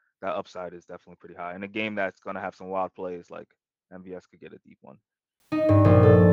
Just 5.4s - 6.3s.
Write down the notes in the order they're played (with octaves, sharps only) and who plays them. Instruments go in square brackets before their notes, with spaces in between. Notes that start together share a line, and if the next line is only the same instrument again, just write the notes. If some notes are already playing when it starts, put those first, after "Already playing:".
[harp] D#4
G2
A#1
A4